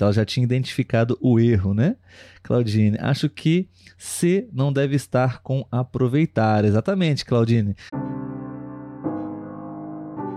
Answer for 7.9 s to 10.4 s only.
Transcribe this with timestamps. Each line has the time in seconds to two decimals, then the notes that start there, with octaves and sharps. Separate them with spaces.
7.92 D2 C3 G3 D4
9.04 G#1 G#2 D#3 G#3 B3
10.16 B2 G3 D4 G4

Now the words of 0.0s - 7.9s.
Ela já tinha identificado o erro, né? Claudine, acho que se não deve estar com aproveitar. Exatamente, Claudine.